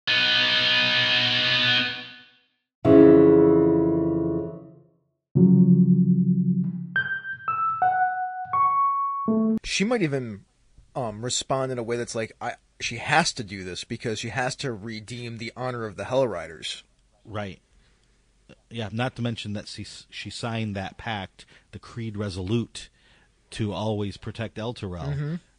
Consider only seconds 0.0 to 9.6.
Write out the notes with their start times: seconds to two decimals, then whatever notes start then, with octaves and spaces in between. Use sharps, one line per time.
0.08 B3 D#4
2.85 F2 C#3 E3
5.35 C#3 F3 F#3
6.96 G6
7.48 E6
7.82 F#5
8.53 C#6
9.28 A3